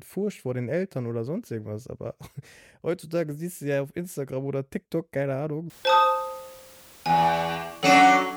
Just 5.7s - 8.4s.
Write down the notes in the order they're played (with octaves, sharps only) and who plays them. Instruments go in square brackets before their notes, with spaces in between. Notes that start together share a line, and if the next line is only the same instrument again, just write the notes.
[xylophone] C5 A5 D#6
[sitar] E2 [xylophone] G#5
[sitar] F#3 C#4 D4 [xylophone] A4 F#5 E7